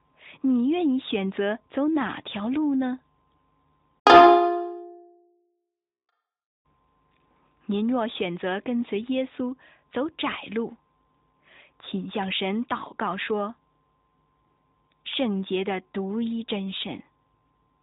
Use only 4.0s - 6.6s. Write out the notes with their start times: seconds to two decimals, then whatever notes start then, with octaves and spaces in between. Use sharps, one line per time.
4.07 F4 G#4